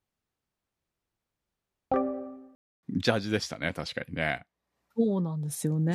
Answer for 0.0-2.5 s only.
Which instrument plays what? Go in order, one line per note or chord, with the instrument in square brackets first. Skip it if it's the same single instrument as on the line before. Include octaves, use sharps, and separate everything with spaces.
[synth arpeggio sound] C4 G4 D5